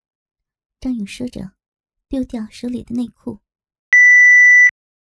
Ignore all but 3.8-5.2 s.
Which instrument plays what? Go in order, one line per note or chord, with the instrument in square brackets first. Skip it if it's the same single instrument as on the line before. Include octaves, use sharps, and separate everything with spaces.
[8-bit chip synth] B6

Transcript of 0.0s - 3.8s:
张勇说着，丢掉手里的内裤，